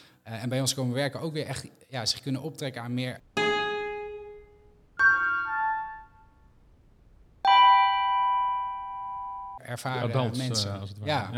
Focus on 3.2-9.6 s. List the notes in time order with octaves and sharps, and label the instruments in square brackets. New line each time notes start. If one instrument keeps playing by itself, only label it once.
[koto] G#4
[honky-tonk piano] C#6 [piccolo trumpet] F6 [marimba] G6
[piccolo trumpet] A5
[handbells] G5 B5